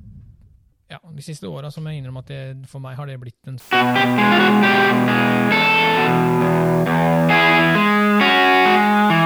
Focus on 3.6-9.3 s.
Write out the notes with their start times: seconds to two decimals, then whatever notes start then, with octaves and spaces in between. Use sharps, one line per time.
3.73 B2 F#4
3.96 G4
4.18 G#3
4.32 F4
4.40 F#4
4.63 B2 G4
5.08 G#3
5.51 E2 A4
5.97 B2
6.41 E2
6.86 E2
7.30 E4 G#4
7.75 G#3
8.21 C#4 F#4
8.65 G#3
9.10 E3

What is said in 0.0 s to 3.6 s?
Ja, de siste åra må jeg innrømme at det, for meg har det blitt en